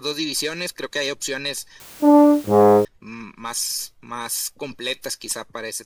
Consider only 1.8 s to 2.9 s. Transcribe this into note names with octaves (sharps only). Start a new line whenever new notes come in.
D4
G#2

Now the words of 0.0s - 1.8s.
dos divisiones, creo que hay opciones